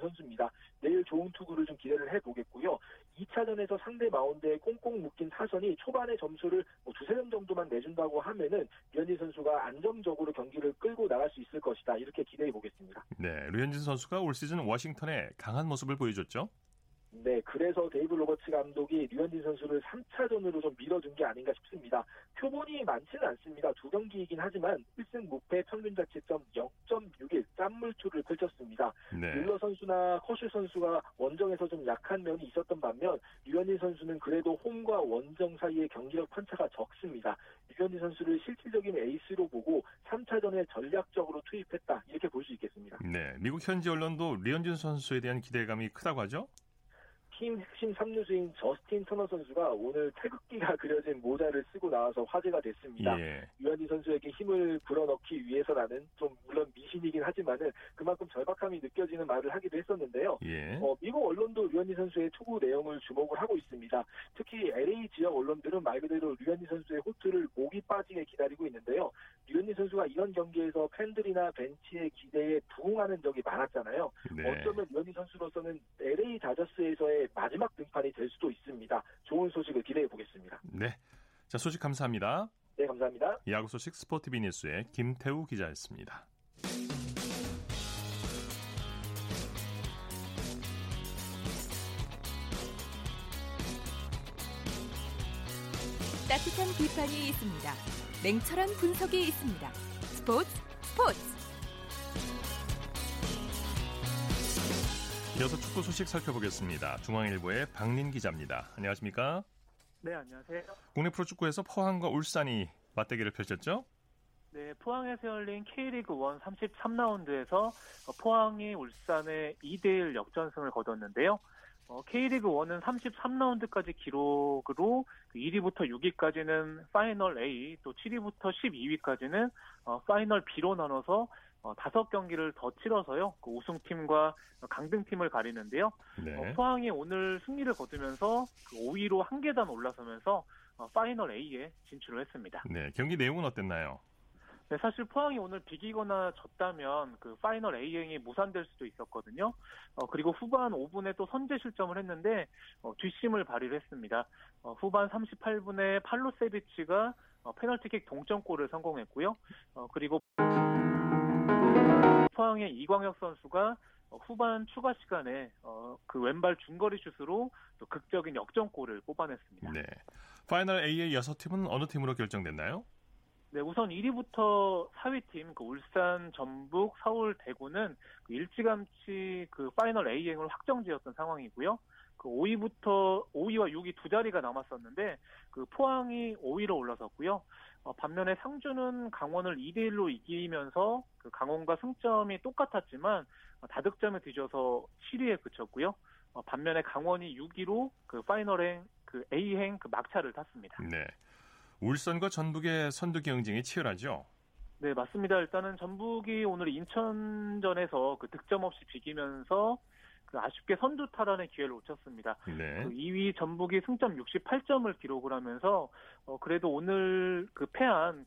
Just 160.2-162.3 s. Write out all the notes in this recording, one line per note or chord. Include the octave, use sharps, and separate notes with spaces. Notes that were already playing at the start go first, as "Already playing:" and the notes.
D#3 G#3
D#3
E2
E2
D#3
E2
E2 G#3
F#3 A#3
E2
B3 D#4
D#3 C#4 E4
D#3 F#4 A#4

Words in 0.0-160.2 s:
선수입니다. 내일 좋은 투구를 좀 기대를 해보겠고요. 2차전에서 상대 마운드에 꽁꽁 묶인 타선이 초반에 점수를 뭐 두세 점 정도만 내준다고 하면은 류현진 선수가 안정적으로 경기를 끌고 나갈 수 있을 것이다. 이렇게 기대해 보겠습니다. 네. 류현진 선수가 올 시즌 워싱턴에 강한 모습을 보여줬죠. 네, 그래서 데이브 로버츠 감독이 류현진 선수를 3차전으로 좀 밀어준 게 아닌가 싶습니다. 표본이 많지는 않습니다. 두 경기이긴 하지만 1승 무패 평균 자책점 0.61 짠물투구를 펼쳤습니다. 네. 뷸러 선수나 커쇼 선수가 원정에서 좀 약한 면이 있었던 반면 류현진 선수는 그래도 홈과 원정 사이의 경기력 편차가 적습니다. 류현진 선수를 실질적인 에이스로 보고 3차전에 전략적으로 투입했다 이렇게 볼수 있겠습니다. 네. 미국 현지 언론도 류현진 선수에 대한 기대감이 크다고 하죠. 팀 핵심 3루수인 저스틴 터너 선수가 오늘 태극기가 그려진 모자를 쓰고 나와서 화제가 됐습니다. 예. 유현진 선수에게 힘을 불어넣기 위해서라는 좀 물론 미신이긴 하지만은 그만큼 절박함이 느껴지는 말을 하기도 했었는데요. 예. 어, 미국 언론도 류현진 선수의 투구 내용을 주목을 하고 있습니다. 특히 LA 지역 언론들은 말 그대로 류현진 선수의 호투를 목이 빠지게 기다리고 있는데요. 류현진 선수가 이런 경기에서 팬들이나 벤치의 기대에 부응하는 적이 많았잖아요. 네. 어쩌면 류현진 선수로서는 LA 다저스에서의 마지막 등판이 될 수도 있습니다. 좋은 소식을 기대해 보겠습니다. 네. 자, 소식 감사합니다. 네, 감사합니다. 야구 소식 스포티비 뉴스의 김태우 기자였습니다. 따뜻한 비판이 있습니다. 냉철한 분석이 있습니다. 스포츠 스포츠 이어서 축구 소식 살펴보겠습니다. 중앙일보의 박린 기자입니다. 안녕하십니까? 네, 안녕하세요. 국내 프로축구에서 포항과 울산이 맞대결을 펼쳤죠? 네, 포항에서 열린 K리그 1 33라운드에서 포항이 울산에 2대1 역전승을 거뒀는데요. 어, K리그 1은 33라운드까지 기록으로 1위부터 그 6위까지는 파이널 A, 또 7위부터 12위까지는 어, 파이널 B로 나눠서 어, 다섯 경기를 더 치러서요. 그 우승팀과 강등팀을 가리는데요. 네. 어, 포항이 오늘 승리를 거두면서 그 5위로 한 계단 올라서면서 어, 파이널 A에 진출을 했습니다. 네, 경기 내용은 어땠나요? 네, 사실 포항이 오늘 비기거나 졌다면 그 파이널 A행이 무산될 수도 있었거든요. 어, 그리고 후반 5분에 또 선제 실점을 했는데 어, 뒷심을 발휘를 했습니다. 어, 후반 38분에 팔로세비치가 어, 페널티킥 동점골을 성공했고요. 어, 그리고